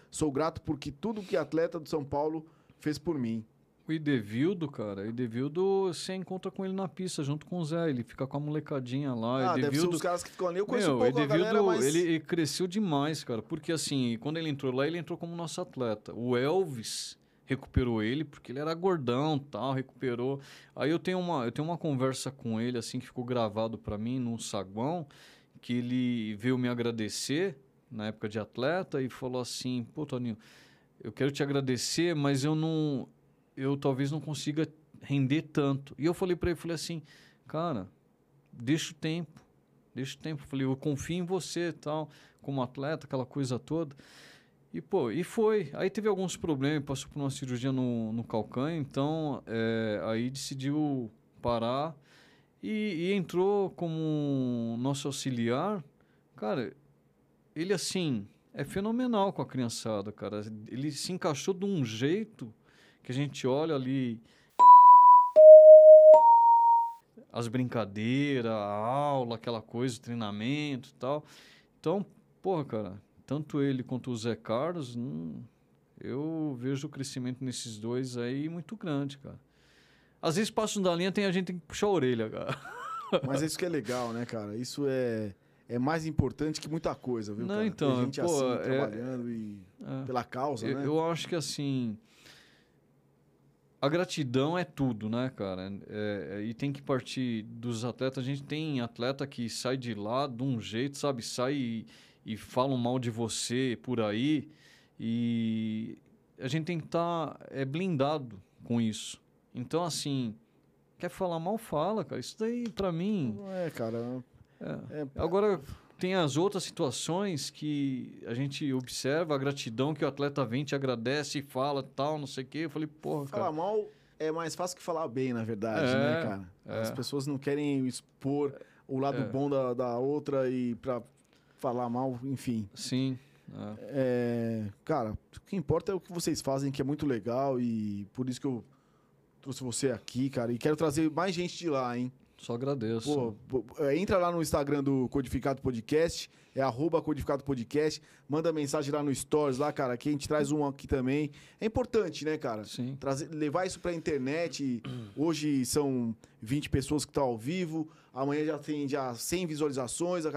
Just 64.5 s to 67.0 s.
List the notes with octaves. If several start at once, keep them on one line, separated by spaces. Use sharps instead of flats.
B5
D#5
A#5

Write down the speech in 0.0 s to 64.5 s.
Sou grato porque tudo que atleta do São Paulo fez por mim. O Idevildo, cara, o Idevildo, você encontra com ele na pista, junto com o Zé. Ele fica com a molecadinha lá. Ah, Idevildo... deve ser os caras que ficam ali. Eu conheço Meu, um pouco Edevildo, galera, mas... ele, ele cresceu demais, cara. Porque, assim, quando ele entrou lá, ele entrou como nosso atleta. O Elvis recuperou ele, porque ele era gordão tal, recuperou. Aí eu tenho uma, eu tenho uma conversa com ele, assim, que ficou gravado para mim num saguão, que ele veio me agradecer na época de atleta e falou assim, pô, Toninho, eu quero te agradecer, mas eu não eu talvez não consiga render tanto. E eu falei para ele, falei assim, cara, deixa o tempo, deixa o tempo. Eu falei, eu confio em você, tal, como atleta, aquela coisa toda. E pô, e foi. Aí teve alguns problemas, passou por uma cirurgia no, no calcanho, então é, aí decidiu parar e, e entrou como nosso auxiliar. Cara, ele assim é fenomenal com a criançada, cara. Ele se encaixou de um jeito que a gente olha ali